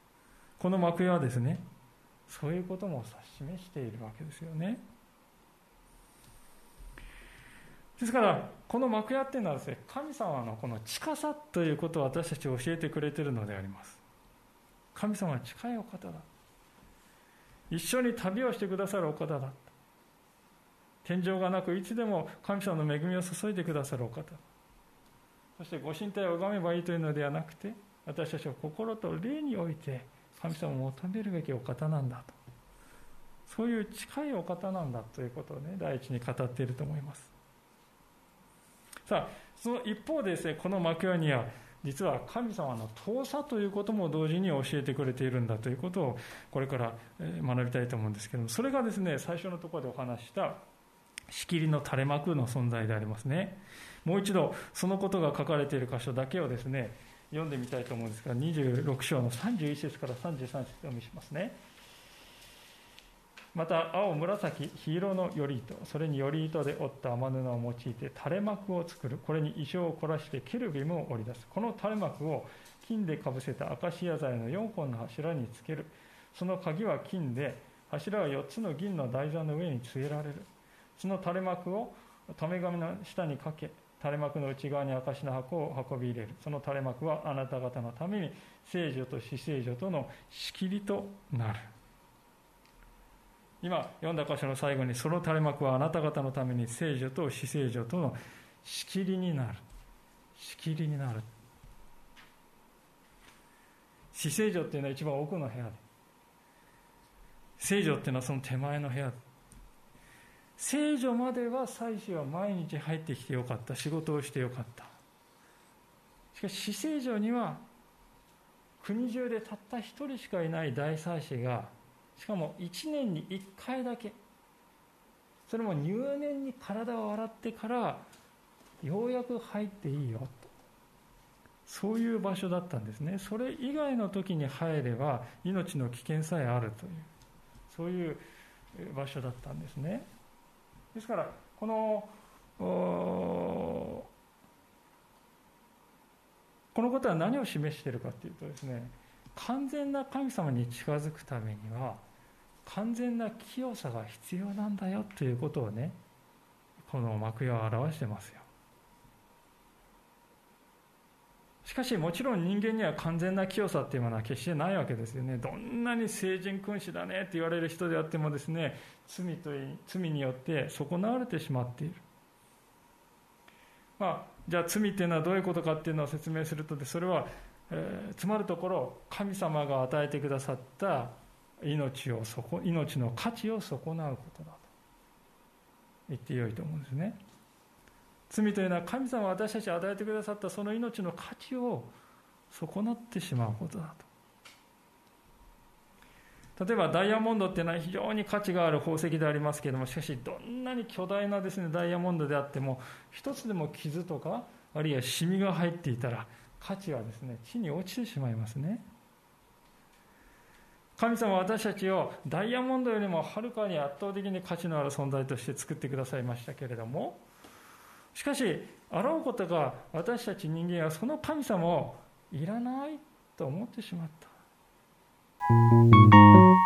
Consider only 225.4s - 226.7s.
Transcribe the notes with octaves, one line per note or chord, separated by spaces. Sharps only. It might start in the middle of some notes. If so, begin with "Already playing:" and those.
Already playing: G#5 B5
A#2
A#2
G#2 C#6
G#2 A#5 C#6
F#3